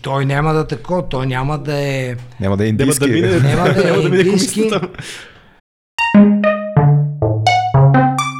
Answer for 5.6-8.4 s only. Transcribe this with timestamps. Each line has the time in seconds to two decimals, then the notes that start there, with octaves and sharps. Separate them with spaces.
5.99 A#5
6.15 G#3
6.44 D#5
6.77 D3
7.22 A2
7.47 F#5
7.74 C#3
7.94 C4
8.18 D6